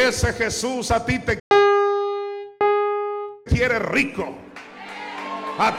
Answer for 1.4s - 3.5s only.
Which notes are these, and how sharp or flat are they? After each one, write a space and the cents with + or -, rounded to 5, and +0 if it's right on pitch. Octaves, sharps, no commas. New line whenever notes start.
G#4 -45
G#4 -15